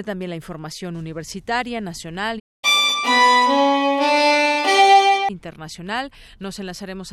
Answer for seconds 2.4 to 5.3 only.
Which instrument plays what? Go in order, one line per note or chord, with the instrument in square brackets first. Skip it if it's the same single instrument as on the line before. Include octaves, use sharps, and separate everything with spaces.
[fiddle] D6
B3 B5
C#4
D4
G4